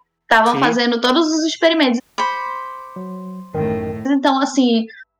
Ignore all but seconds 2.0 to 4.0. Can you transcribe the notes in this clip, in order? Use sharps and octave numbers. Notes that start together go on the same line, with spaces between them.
C5 B5 D6 C#7
F#3
A1 F#2 A2 D#3 G5